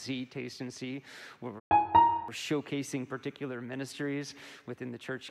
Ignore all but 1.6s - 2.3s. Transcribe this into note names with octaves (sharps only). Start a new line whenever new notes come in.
G#5
A#5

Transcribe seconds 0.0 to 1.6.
see, taste and see, where we're